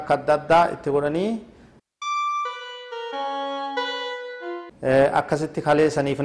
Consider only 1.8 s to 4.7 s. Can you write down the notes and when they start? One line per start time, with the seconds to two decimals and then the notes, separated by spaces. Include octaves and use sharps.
2.02 D6
2.45 B4
2.92 A#4
3.12 C#4
3.77 B4
4.42 F4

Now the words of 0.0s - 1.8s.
akka adda addaa itti godhanii